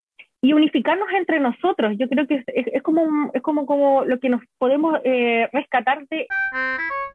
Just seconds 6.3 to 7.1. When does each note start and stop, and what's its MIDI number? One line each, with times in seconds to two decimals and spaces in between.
6.31 6.46 79
6.53 6.74 60
6.78 6.90 64
6.90 7.05 73